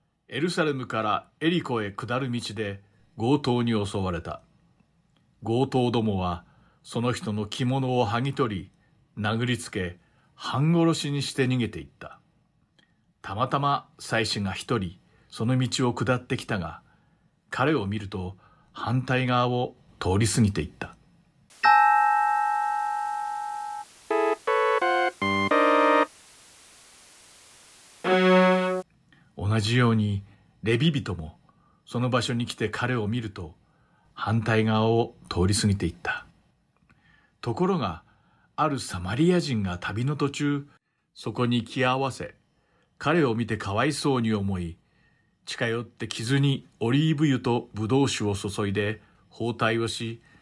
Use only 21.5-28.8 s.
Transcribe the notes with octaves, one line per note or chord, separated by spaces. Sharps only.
G#5 A5 E6 G6 A#6 E7
E4 G#4 A4
A4 B4 C#5
F4 C5 F#5
G2 C6
D4 D#4 A#4 C5 D5 D#5
F#3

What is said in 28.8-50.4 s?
同じようにレビ人もその場所に来て彼を見ると、反対側を通り過ぎていった。ところが、あるサマリア人が旅の途中、そこに気合わせ、彼を見てかわいそうに思い、近寄って傷にオリーブ油とブドウ酒を注いで包帯をし、